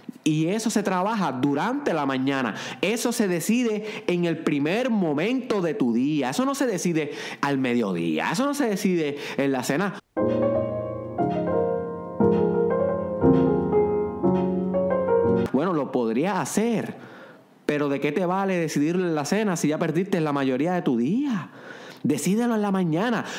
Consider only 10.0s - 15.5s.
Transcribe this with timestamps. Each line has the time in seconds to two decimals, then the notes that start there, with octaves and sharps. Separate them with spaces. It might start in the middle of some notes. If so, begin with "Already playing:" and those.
10.16 A#2 G#3 D#4 C5
10.29 C#5
10.42 C#5
10.55 D#5
11.18 C#3 F3 G#3 D#4 F5
11.35 D#5
11.47 C5
11.52 A#4
12.20 G#2 F3 G#3 A#4
12.37 G#4
12.54 A#4
12.70 C5
12.79 C#5
12.89 C5
13.21 D#2 C#3 F#3 C4 F4 A#4
13.47 G#4
13.72 G#4
14.23 C#3 F#3 C#4 F4
14.74 C#5
14.90 C5
15.08 A#4
15.24 A#2 F#3 C#4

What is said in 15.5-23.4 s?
Bueno, lo podría hacer. Pero ¿de qué te vale decidirlo en la cena si ya perdiste la mayoría de tu día? Decídelo en la mañana.